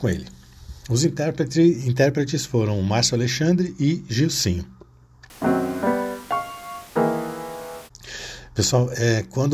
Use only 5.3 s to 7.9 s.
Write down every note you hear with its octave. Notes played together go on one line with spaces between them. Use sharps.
F#2 D#3 F#3 C4
G3 B3
F5 C#6
D#3 E3 A#3 G#4